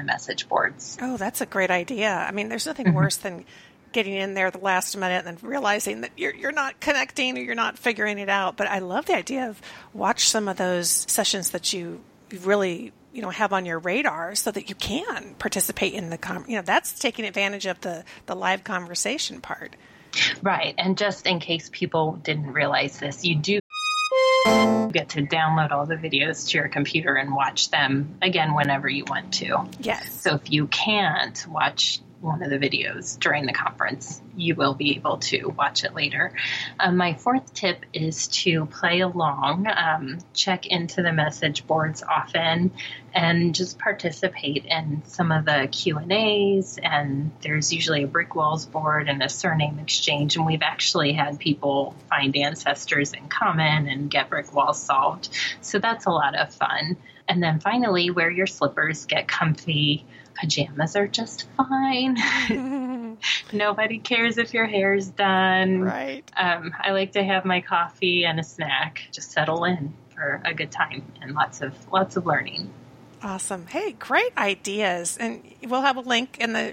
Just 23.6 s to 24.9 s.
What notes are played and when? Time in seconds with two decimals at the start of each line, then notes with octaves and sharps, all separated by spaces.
23.72 D#6
24.12 C5 C6
24.45 A#2 A3 C4